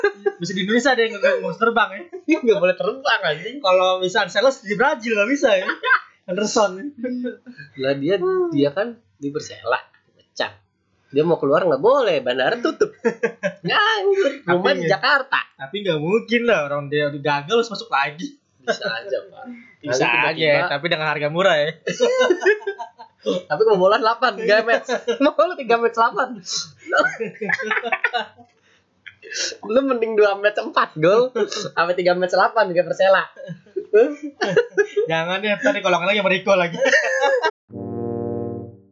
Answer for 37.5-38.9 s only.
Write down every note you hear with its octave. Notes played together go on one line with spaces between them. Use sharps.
G2 A#2